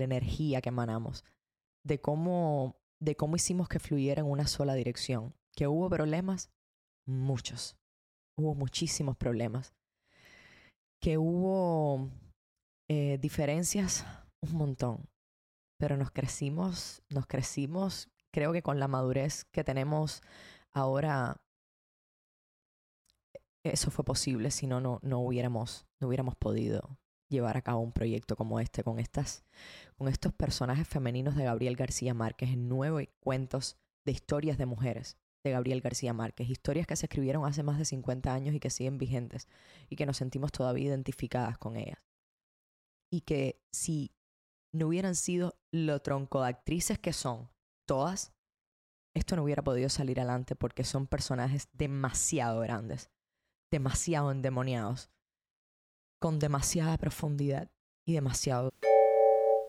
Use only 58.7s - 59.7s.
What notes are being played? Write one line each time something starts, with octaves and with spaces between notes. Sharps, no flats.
A4 C#5 D5 G5